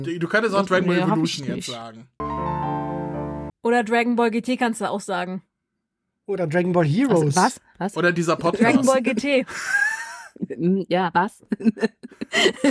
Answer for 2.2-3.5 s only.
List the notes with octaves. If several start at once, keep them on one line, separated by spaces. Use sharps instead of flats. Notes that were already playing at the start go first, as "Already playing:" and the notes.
Already playing: D2 C6
A#5
D3 F3
A5
D2 G5
D3 F3
D2 D5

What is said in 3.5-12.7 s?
Oder Dragon Ball GT kannst du auch sagen. die? Oder Dragon Ball Also, Heroes. was? Was? Oder dieser Dragon Podcast. Ball GT. Hm, Ja, was?